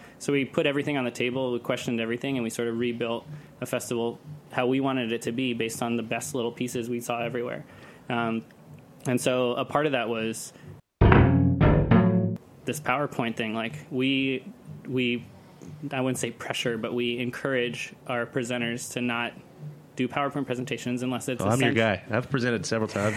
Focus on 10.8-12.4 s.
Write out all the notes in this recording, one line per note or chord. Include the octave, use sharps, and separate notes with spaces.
D1 G#1 F3
F#2 C3 F3 C#4
D1 A1 G2 D3
A2 F3 F#3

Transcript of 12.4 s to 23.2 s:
this PowerPoint thing. Like we we I wouldn't say pressure, but we encourage our presenters to not do PowerPoint presentations unless it's. Oh, I'm your guy. I've presented several times.